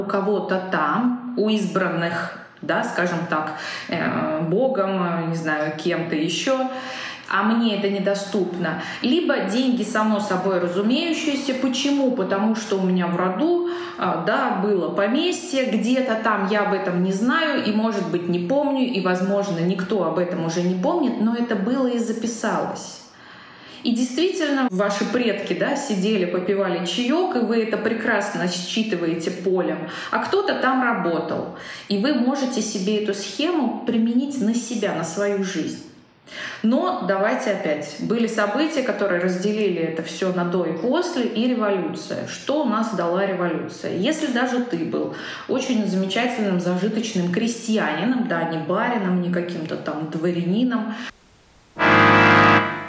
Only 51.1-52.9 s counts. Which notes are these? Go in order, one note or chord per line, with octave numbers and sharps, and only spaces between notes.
G#2 D#3 F3 A#3 D4 E4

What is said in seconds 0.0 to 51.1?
кого-то там, у избранных да, скажем так, э, Богом, не знаю, кем-то еще, а мне это недоступно. Либо деньги само собой разумеющиеся. Почему? Потому что у меня в роду, э, да, было поместье, где-то там я об этом не знаю и, может быть, не помню, и, возможно, никто об этом уже не помнит, но это было и записалось. И действительно, ваши предки да, сидели, попивали чаек, и вы это прекрасно считываете полем, а кто-то там работал. И вы можете себе эту схему применить на себя, на свою жизнь. Но давайте опять. Были события, которые разделили это все на до и после, и революция. Что у нас дала революция? Если даже ты был очень замечательным, зажиточным крестьянином, да, не барином, не каким-то там дворянином,